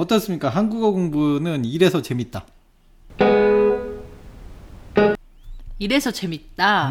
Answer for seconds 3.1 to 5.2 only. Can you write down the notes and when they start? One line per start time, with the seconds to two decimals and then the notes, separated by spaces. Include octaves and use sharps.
3.21 G#3 B3
4.97 G#3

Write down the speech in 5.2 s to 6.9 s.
이래서 재밌다.